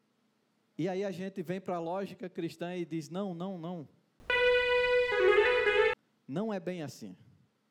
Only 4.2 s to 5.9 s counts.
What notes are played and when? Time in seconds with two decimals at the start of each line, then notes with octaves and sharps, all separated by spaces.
4.30 B4
5.12 G#4
5.20 F#4
5.28 G#4
5.37 A4
5.45 B4
5.66 G#4
5.77 A4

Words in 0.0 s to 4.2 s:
E aí a gente vem para a lógica cristã e diz: não, não, não,